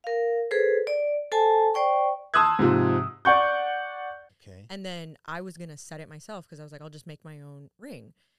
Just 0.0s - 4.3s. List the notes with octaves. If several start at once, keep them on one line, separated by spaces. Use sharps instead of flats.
A#4 F5
G#4 A4 B4 C5
D5
A4 C5 G#5 A5
C5 D5 G5 C#6
A5 C6 D#6 E6 F#6 G#6
G#2 C3 F3
D5 F#5 C#6 G6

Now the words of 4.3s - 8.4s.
Okay. And then I was going to set it myself because I was like, I'll just make my own ring.